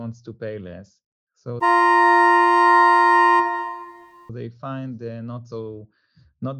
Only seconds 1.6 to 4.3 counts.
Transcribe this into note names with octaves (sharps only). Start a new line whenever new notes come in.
F4 A#5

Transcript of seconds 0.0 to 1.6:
wants to pay less. So